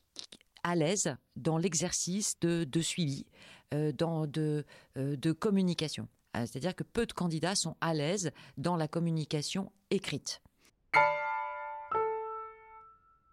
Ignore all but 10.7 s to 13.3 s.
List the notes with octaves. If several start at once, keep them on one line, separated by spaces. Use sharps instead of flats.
D5 A5 B5 F6 C7 C#7
A4 E6